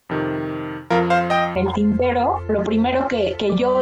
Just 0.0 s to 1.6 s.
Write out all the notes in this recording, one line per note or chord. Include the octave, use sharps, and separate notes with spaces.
F2 C3 D#3
F2 F3 F4 A#4
C5 F5
D#5 G5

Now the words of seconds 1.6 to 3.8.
el tintero. Lo primero que, que yo